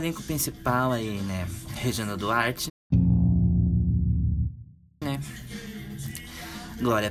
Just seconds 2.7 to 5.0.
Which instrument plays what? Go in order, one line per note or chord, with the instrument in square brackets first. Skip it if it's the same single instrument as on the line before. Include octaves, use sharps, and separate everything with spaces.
[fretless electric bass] D1 A#1 F2